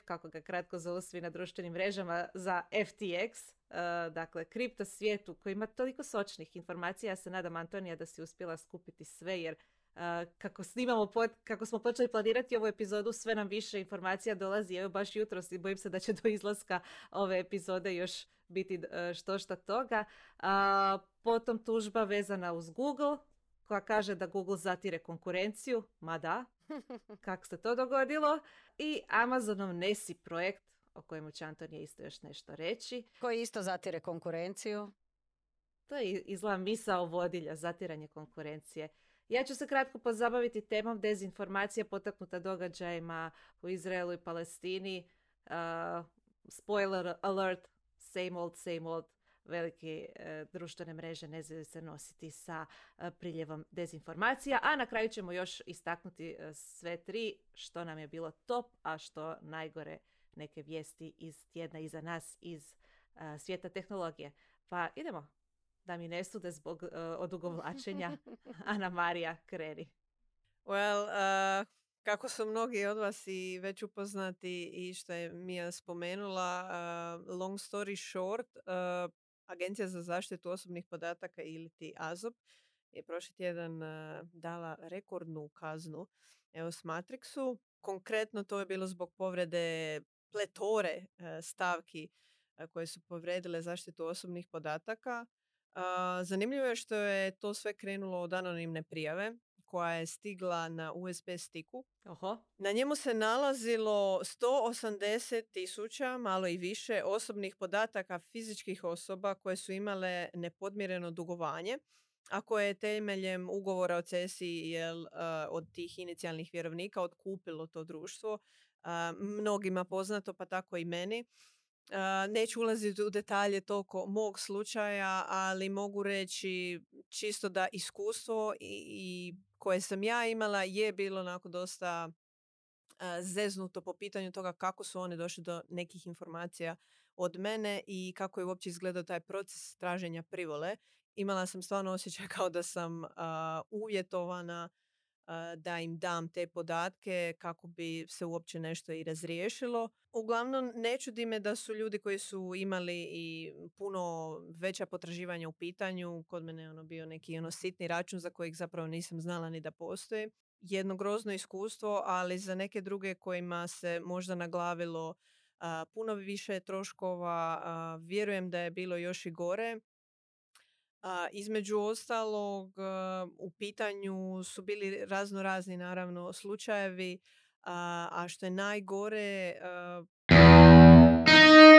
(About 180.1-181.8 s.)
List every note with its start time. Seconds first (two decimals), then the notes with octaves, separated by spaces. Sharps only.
180.31 E2
181.28 D#4